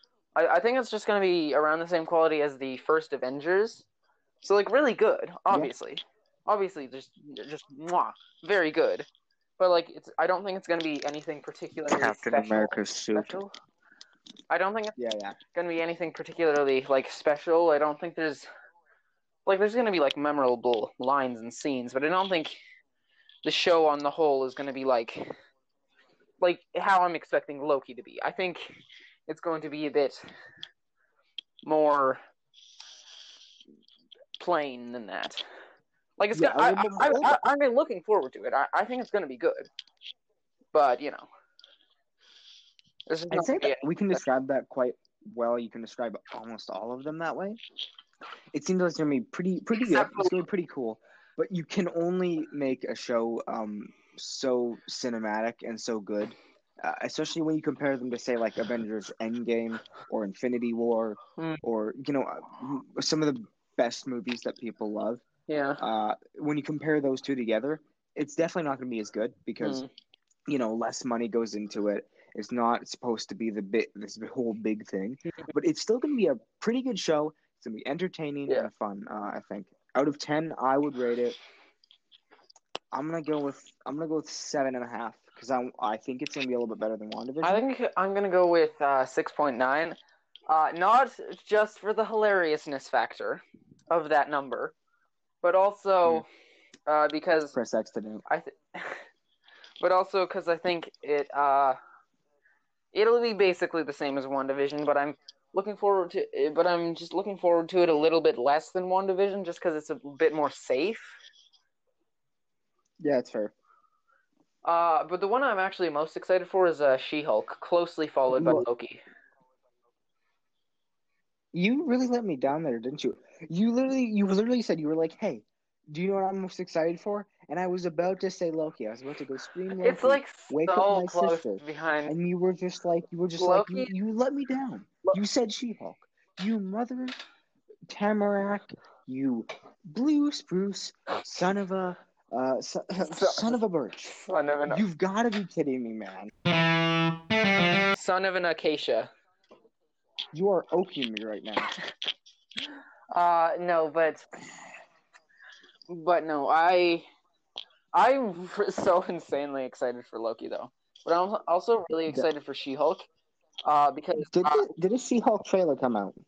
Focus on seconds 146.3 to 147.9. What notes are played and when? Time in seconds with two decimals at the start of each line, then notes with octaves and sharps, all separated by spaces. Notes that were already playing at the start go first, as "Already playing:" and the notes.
146.46 F3
146.53 E3
147.31 A3
147.45 G3
147.58 F3
147.72 G3